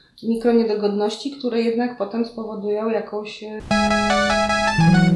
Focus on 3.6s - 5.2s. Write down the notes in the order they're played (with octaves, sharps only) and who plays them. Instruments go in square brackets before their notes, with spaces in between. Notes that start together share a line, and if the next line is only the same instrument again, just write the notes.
[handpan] G#3 [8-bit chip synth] E5 G#5
[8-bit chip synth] E5 G#5
D5 F#5
E5 G#5
E5 G#5
A5
[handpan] E3 [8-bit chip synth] G#5
[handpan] F#3
[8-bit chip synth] F#5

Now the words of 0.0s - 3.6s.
mikro niedogodności, które jednak potem spowodują jakąś,